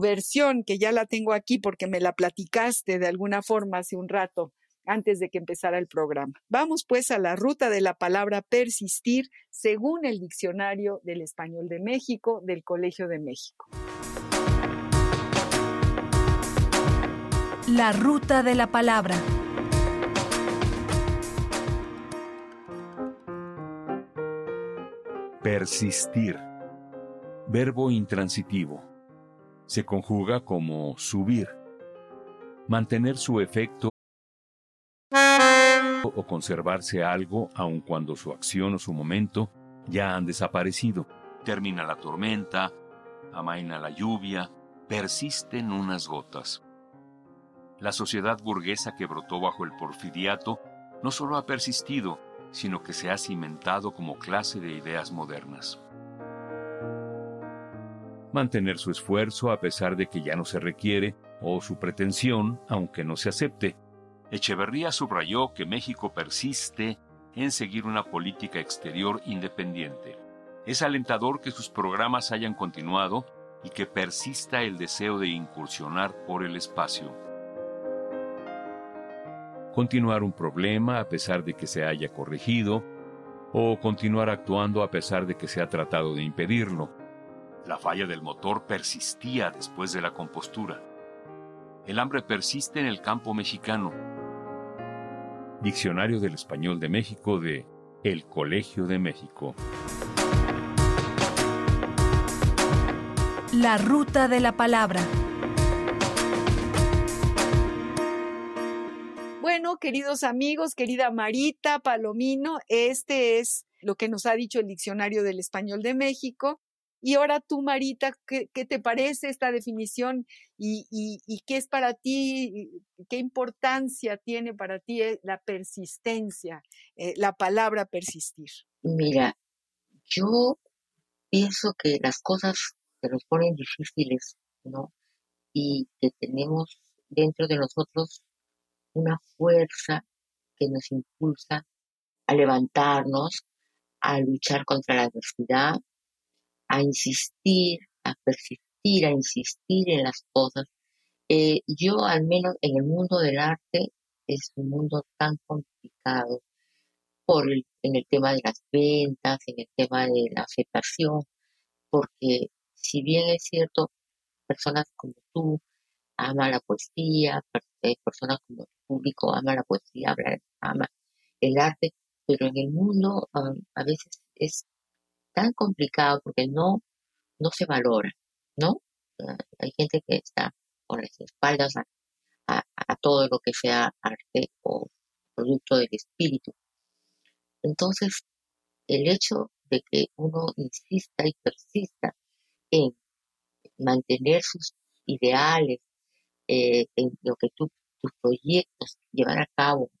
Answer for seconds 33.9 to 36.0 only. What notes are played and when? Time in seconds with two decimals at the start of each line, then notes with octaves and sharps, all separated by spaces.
35.14 C#4
35.38 C4